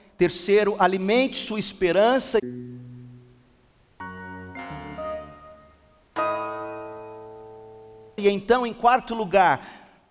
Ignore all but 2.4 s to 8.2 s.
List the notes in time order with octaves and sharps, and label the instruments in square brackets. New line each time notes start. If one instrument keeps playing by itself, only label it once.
[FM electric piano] B2
[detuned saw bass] F#2 [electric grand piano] A#5 C#6 F#6
[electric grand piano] F#2 F5 C7 [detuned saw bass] C4
[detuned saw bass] D2 [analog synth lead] D3
[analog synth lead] D#5
[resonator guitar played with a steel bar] A2 D#5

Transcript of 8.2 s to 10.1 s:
E então, em quarto lugar,